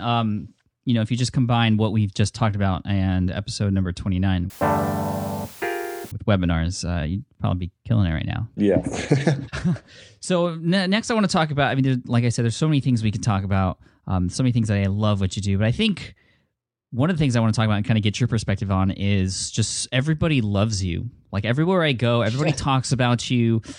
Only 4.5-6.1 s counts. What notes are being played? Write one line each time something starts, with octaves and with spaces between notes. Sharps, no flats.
E2 G2 D3 G3 A3
F4 G4 G#4 A#4 F5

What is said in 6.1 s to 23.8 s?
with webinars, uh, you'd probably be killing it right now. Yeah. so n- next I want to talk about, I mean, like I said, there's so many things we could talk about. Um, so many things that I love what you do, but I think one of the things I want to talk about and kind of get your perspective on is just everybody loves you. Like everywhere I go, everybody talks about you.